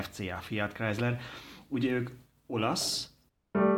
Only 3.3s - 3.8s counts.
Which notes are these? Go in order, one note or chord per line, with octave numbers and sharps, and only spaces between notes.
G3 A3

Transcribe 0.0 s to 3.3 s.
FCA Fiat Chrysler. Ugye ők olasz